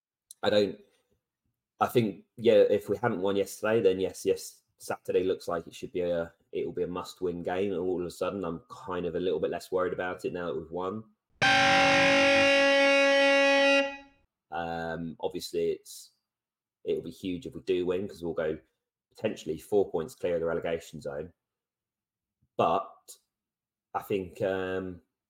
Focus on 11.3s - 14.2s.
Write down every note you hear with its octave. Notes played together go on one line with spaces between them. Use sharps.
C#4 G5